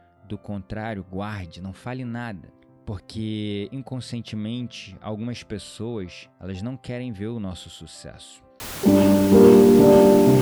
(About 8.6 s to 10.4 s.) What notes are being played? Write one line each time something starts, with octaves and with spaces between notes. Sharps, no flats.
G2 G3 D4 G4
A#2 G3 D4 F4 A#4
D3 G3 D4 F4
C3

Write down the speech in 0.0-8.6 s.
Do contrário, guarde, não fale nada, porque inconscientemente algumas pessoas, elas não querem ver o nosso sucesso.